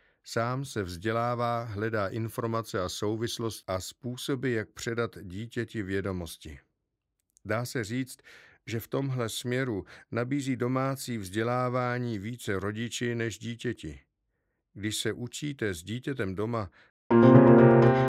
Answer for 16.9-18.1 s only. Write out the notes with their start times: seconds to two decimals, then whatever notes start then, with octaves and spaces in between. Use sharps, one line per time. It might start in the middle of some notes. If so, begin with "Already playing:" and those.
17.10 A#2 A#3
17.23 C3 C4
17.34 C#3 C#4
17.47 A#2 A#3
17.58 C3 C4
17.82 C3 C4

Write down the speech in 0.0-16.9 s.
Sám se vzdělává, hledá informace a souvislost a způsoby, jak předat dítěti vědomosti. Dá se říct, že v tomhle směru nabízí domácí vzdělávání více rodiči než dítěti. Když se učíte s dítětem doma,